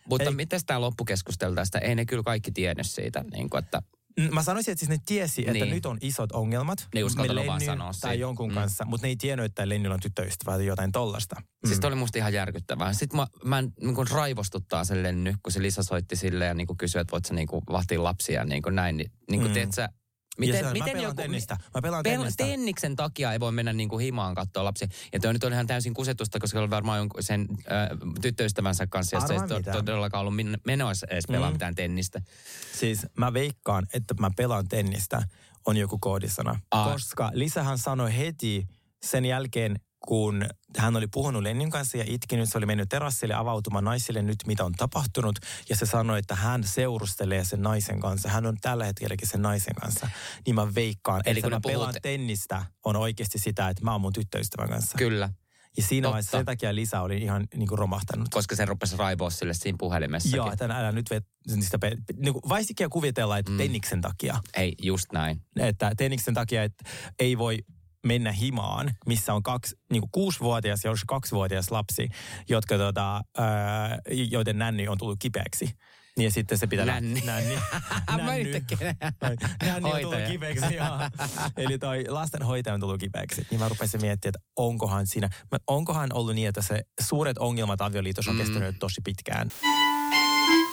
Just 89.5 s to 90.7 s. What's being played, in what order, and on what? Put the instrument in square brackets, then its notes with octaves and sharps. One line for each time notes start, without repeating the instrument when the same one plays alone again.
[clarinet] D4 [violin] B5
[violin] C6
[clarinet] E4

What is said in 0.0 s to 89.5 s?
Mutta Ei- miten tämä loppukeskustelu tästä? Ei ne kyllä kaikki tiennyt siitä, niin kuin, että Mä sanoisin, että siis ne tiesi, että Niin. nyt on isot ongelmat. Ne ei uskaltanut vaan sanoa Tai jonkun Mm. kanssa, mutta ne ei tiennyt, että Lennillä on tyttöystävää tai jotain tollasta. mm. siis toi oli musta ihan järkyttävää. Sitten mä, mä niin kuin raivostuttaa sen Lenny, kun se Lisa soitti sille ja niin kysyi, että voit sä niin kuin vahtia lapsia ja niin näin. Niin, niin kuin Mm. teet sä, Ja se on, mä pelaan tennistä. Mä pelaan tennistä. Tenniksen takia ei voi mennä niin kuin himaan katsoa lapsia. Ja toi nyt on ihan täysin kusetusta, koska oli varmaan jonkun sen äh, tyttöystävänsä kanssa. Ja se ei to- todellakaan ollut min- menoissa edes pelaa Mm. mitään tennistä. Siis mä veikkaan, että mä pelaan tennistä on joku koodisana. Aa. Koska Lisähän sanoi heti sen jälkeen, kun hän oli puhunut Lennin kanssa ja itkinyt, se oli mennyt terassille avautumaan naisille nyt, mitä on tapahtunut. Ja se sanoi, että hän seurustelee sen naisen kanssa. Hän on tällä hetkelläkin sen naisen kanssa. Niin mä veikkaan, Eli että kun mä pelaan puhut- tennistä on oikeasti sitä, että mä oon mun tyttöystävän kanssa. Kyllä, Ja siinä Totta. vaiheessa sen takia Lisa oli ihan niin kuin romahtanut. koska se rupesi raivoa sille siinä puhelimessakin. Joo, että älä nyt vet, niistä, pe- niin kuin kuvitella, että mm. tenniksen takia Ei, just näin. että tenniksen takia, että ei voi mennä himaan, missä on kaksi, niin kuin kuusivuotias ja kaksivuotias lapsi, jotka tota, ää, joiden nänni on tullut kipeäksi. Niin ja sitten se pitää... Nänni. Nänni. Mä yhtäkkiä. Nänni on tullut kipeäksi. Eli toi lastenhoitaja on tullut kipeäksi. Niin mä rupesin miettimään, että onkohan siinä, onkohan ollut niin, että se suuret ongelmat avioliitossa on kestänyt tosi pitkään.